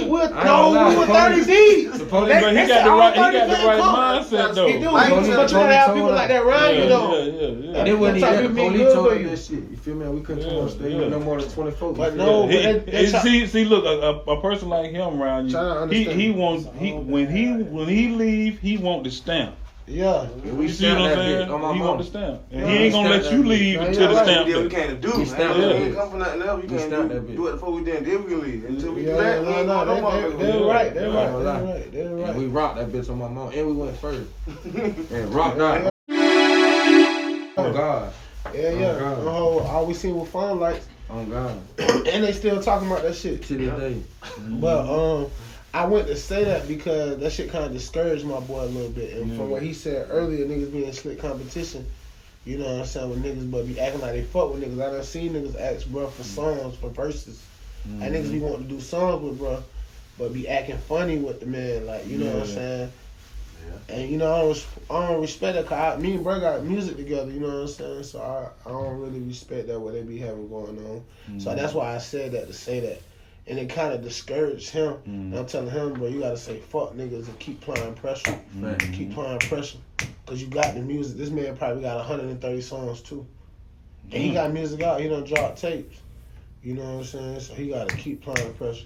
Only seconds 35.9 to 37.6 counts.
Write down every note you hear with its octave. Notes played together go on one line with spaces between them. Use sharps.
D4 E4 F#4 E5 G#5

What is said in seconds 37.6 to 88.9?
on God, Yeah, yeah. Oh, God. All we seen was fun lights, on God, and they still talking about that shit. to this day. But um, I went to say that because that shit kind of discouraged my boy a little bit. And Yeah. from what he said earlier, niggas being slick competition. You know what I'm saying? With niggas, but be acting like they fuck with niggas. I done seen niggas ask bro for mm. songs for verses. And mm-hmm. niggas be wanting to do songs with bro, but be acting funny with the man. Like you know what I'm saying? Yeah. And you know I don't, I don't respect that. Cause I, me and bro got music together. You know what I'm saying? So I, I don't really respect that what they be having going on. So mm. that's why I said that to say that. And it kind of discouraged him. Mm. And I'm telling him, bro, you gotta say fuck niggas and keep applying pressure. Man. Keep applying pressure. Cause you got the music. This man probably got 130 songs too. And he got music out. He done dropped tapes. You know what I'm saying? So he gotta keep applying pressure.